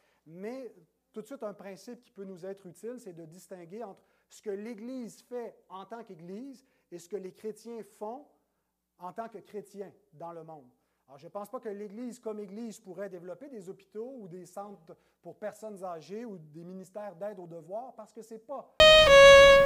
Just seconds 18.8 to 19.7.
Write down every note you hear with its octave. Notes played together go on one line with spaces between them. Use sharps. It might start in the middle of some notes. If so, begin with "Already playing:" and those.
Already playing: D#5
C#5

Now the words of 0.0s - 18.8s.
mais tout de suite, un principe qui peut nous être utile, c'est de distinguer entre ce que l'Église fait en tant qu'Église et ce que les chrétiens font en tant que chrétien dans le monde. Alors, je ne pense pas que l'Église, comme Église, pourrait développer des hôpitaux ou des centres pour personnes âgées ou des ministères d'aide aux devoirs parce que ce n'est pas